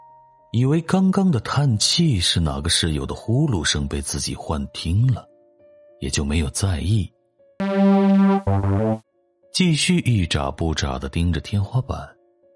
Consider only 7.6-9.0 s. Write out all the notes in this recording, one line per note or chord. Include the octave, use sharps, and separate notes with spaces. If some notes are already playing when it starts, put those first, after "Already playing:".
Already playing: G3
G2
G2
A2